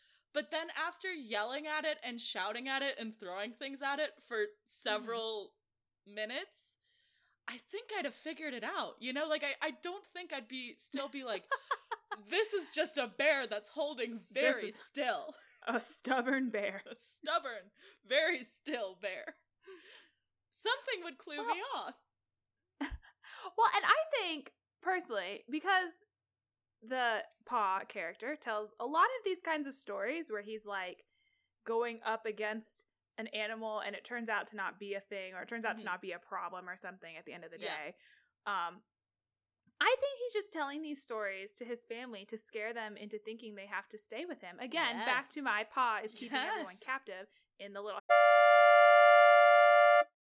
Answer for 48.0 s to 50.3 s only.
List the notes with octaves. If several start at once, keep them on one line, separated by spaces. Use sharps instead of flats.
D5 F5